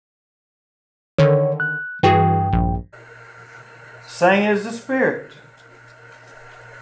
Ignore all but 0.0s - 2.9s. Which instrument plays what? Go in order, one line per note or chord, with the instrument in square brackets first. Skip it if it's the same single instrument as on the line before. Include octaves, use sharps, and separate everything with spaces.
[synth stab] D3 D#3 [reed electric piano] C#5
[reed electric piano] F#6
[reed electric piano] G2 G5 [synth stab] E3 F#4 G#4
[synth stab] A#1